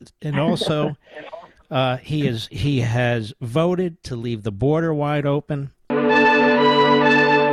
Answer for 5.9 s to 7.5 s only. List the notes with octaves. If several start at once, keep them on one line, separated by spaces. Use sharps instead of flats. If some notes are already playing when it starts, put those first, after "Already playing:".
Already playing: D3 B3 D4
A5
B5
A5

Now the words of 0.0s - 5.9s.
and also, uh, he is he has voted to leave the border wide open.